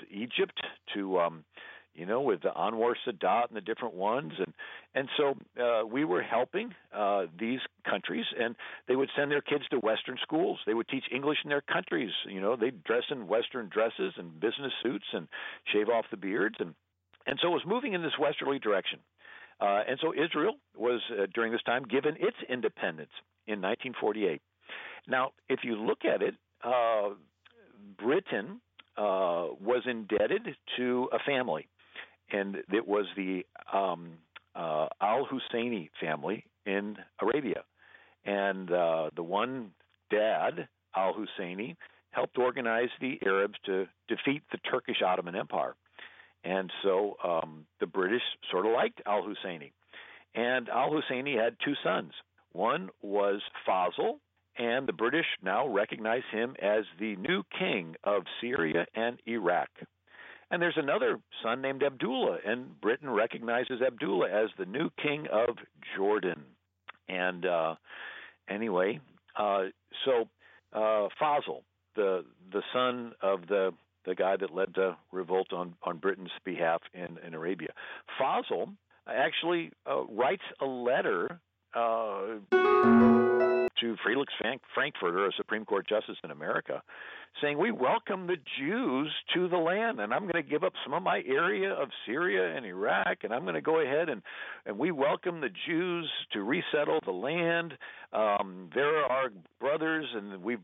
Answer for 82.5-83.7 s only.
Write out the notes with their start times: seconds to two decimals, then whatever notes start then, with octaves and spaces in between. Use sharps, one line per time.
82.52 F#4
82.64 G#4
82.83 A#2
83.00 B4
83.40 E5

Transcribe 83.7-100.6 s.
to Felix Frankfurter, a Supreme Court justice in America, saying, We welcome the Jews to the land, and I'm going to give up some of my area of Syria and Iraq, and I'm going to go ahead and, and we welcome the Jews to resettle the land. Um, they're our brothers, and we've